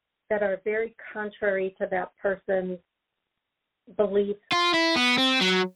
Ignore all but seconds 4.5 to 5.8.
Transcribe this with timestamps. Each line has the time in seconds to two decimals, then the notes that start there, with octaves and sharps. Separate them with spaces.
4.53 F4
4.74 E4
4.96 B3
5.18 C4
5.41 F#3